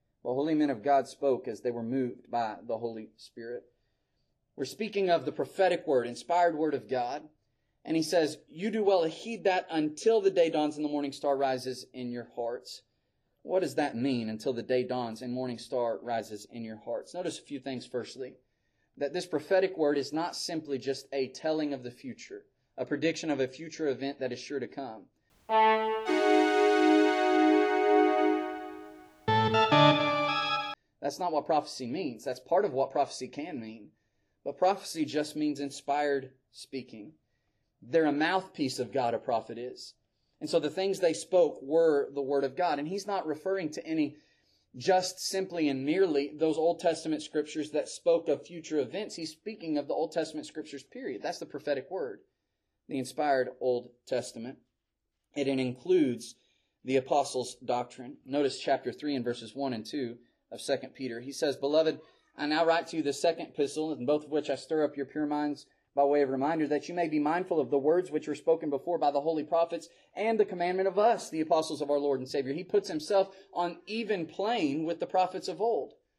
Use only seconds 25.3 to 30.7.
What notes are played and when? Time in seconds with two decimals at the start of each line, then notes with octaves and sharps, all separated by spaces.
25.50 A3
26.05 D#4 F#4 G#4 F#5
29.28 A2 A4
29.54 E5 A5 F6
29.72 D3 D4 D#5 G#5 A5
30.00 D5
30.28 G#5 D#6 E6